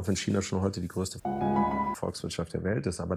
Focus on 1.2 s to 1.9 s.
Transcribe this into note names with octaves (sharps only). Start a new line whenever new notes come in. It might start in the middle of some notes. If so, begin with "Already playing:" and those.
C#2 F#5
C#2 G#5
C#2 B5
B5